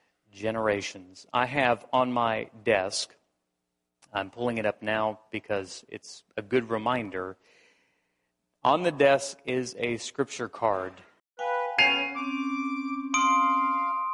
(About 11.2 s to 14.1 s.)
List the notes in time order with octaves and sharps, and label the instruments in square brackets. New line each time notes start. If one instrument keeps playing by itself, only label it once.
[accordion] B4 [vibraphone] F5 G5 G#5
[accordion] B3 C#4 [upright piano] C7 D#7 F7
[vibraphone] C4 C#4 [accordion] D6
[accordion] F5 [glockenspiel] C6 D#6 D7